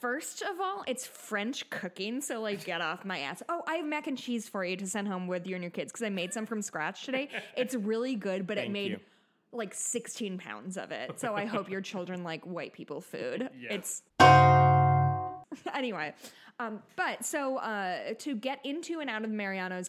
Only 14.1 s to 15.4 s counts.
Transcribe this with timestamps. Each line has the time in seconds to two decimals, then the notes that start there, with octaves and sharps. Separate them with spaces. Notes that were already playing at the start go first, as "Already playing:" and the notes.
14.20 G2 C#3 D#4 F#4 C5 F5 G6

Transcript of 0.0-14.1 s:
First of all, it's French cooking, so like get off my ass. Oh, I have mac and cheese for you to send home with you and your kids because I made some from scratch today. It's really good, but it made you. Like 16 pounds of it. So I hope your children like white people food. Yes.